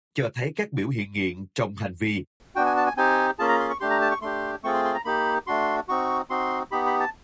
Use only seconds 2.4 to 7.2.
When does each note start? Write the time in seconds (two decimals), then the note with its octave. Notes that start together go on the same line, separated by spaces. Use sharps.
2.56 B3 D4 F#4 G5
2.66 G#5
2.77 A5
2.86 G#5
2.97 C4 D#4 G4 G#5
3.39 A#3 C#4 F4 G#4 A5
3.49 A#5
3.60 C6
3.70 C#6
3.80 A3 D4 G4 C6
3.90 A#5
4.01 A5
4.11 C#6
4.22 A3 D4 G4 C6
4.63 A3 C4 F4 G#4 C#6
4.74 C6
4.85 C6
4.94 A#5
5.05 A#3 D#4 G4 B5
5.47 A3 D4 F#4 C6
5.88 C4 D#4 F#4 C#6
6.30 C4 D#4 F#4 C6
6.71 B3 D#4 G4 B5
6.86 B5
7.00 A5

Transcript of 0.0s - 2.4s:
cho thấy các biểu hiện nghiện trong hành vi